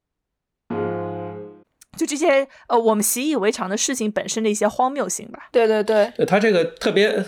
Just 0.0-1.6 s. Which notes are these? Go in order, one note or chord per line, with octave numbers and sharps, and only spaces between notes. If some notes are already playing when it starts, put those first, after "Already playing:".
G#2 F3 G#3